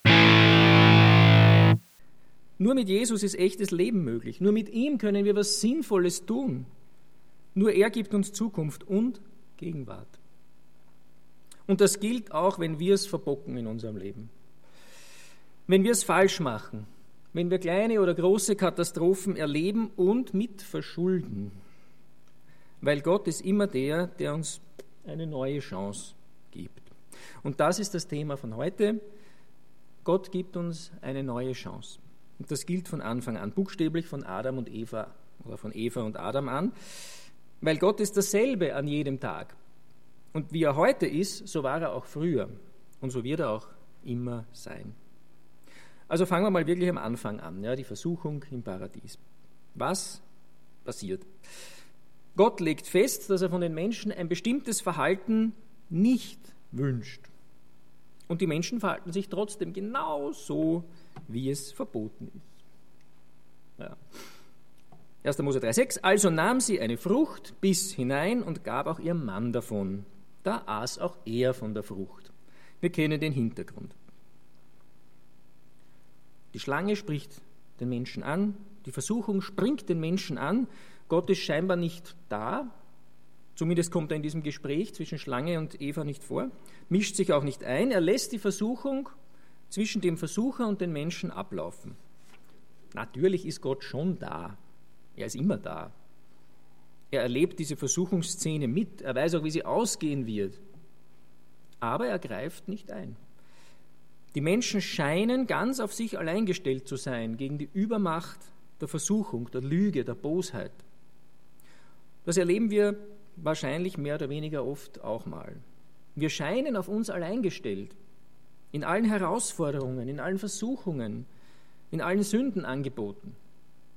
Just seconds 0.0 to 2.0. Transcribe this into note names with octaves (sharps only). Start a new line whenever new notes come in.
A2 E3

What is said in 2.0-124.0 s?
Nur mit Jesus ist echtes Leben möglich. Nur mit ihm können wir was Sinnvolles tun. Nur er gibt uns Zukunft und Gegenwart. Und das gilt auch, wenn wir es verbocken in unserem Leben. Wenn wir es falsch machen, wenn wir kleine oder große Katastrophen erleben und mit verschulden. Weil Gott ist immer der, der uns eine neue Chance gibt. Und das ist das Thema von heute. Gott gibt uns eine neue Chance. Und das gilt von Anfang an, buchstäblich von Adam und Eva oder von Eva und Adam an, weil Gott ist dasselbe an jedem Tag. Und wie er heute ist, so war er auch früher und so wird er auch immer sein. Also fangen wir mal wirklich am Anfang an, ja, die Versuchung im Paradies. Was passiert? Gott legt fest, dass er von den Menschen ein bestimmtes Verhalten nicht wünscht. Und die Menschen verhalten sich trotzdem genau so, wie es verboten ist. Ja. 1. Mose 3,6 Also nahm sie eine Frucht, biss hinein und gab auch ihrem Mann davon. Da aß auch er von der Frucht. Wir kennen den Hintergrund. Die Schlange spricht den Menschen an, die Versuchung springt den Menschen an, Gott ist scheinbar nicht da, zumindest kommt er in diesem Gespräch zwischen Schlange und Eva nicht vor, mischt sich auch nicht ein, er lässt die Versuchung zwischen dem Versucher und den Menschen ablaufen. Natürlich ist Gott schon da, er ist immer da. Er erlebt diese Versuchungsszene mit, er weiß auch, wie sie ausgehen wird. aber er greift nicht ein. Die Menschen scheinen ganz auf sich allein gestellt zu sein gegen die Übermacht der Versuchung, der Lüge, der Bosheit. Das erleben wir wahrscheinlich mehr oder weniger oft auch mal. Wir scheinen auf uns allein gestellt, in allen Herausforderungen, in allen Versuchungen, in allen Sündenangeboten.